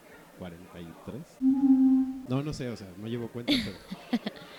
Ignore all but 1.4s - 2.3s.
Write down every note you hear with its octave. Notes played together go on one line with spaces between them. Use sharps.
C4
C#4
C4